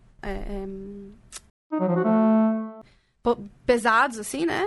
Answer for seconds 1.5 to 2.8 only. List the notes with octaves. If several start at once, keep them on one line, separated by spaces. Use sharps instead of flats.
D#4
F#3
F3
F#4
A3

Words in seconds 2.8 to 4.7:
pesados, assim, né?